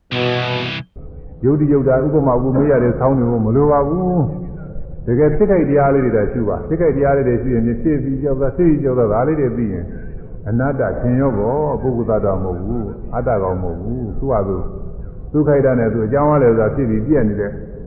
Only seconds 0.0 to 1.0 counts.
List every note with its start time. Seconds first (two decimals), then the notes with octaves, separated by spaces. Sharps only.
0.12 C2 B2 E3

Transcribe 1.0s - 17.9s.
ယုတ်တိယုတ်တာဥပမာဥပမေးရတဲ့ဆောင်းနေဖို့မလိုပါဘူးတကယ်ဖြစ်ခိုက်တရားလေးတွေတော့ရှိပါဖြစ်ခိုက်တရားလေးတွေရှိရင်ဖြစ်ပြီးကြောက်တာသိပြီးကြောက်တာဒါလေးတွေပြီးရင်အနတ္တသင်ရောပေါ့ပုဂ္ဂိုလ်သားတော်မဟုတ်ဘူးအတ္တကောင်မဟုတ်ဘူးသူ့ဟာသူသူခိုက်တာနဲ့သူအကြောင်းအားလည်းဆိုတာဖြစ်ပြီးပြည့်နေတဲ့သ